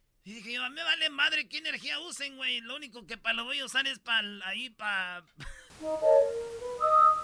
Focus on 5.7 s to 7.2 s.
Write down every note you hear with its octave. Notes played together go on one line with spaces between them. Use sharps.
D#4
A#4 C#5 D#5 A5
A#4
B4
D#5 D#6 E6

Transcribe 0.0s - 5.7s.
Y dije yo, a mí me vale madre qué energía usen, güey. Lo único que para lo voy a usar es para ahí, para.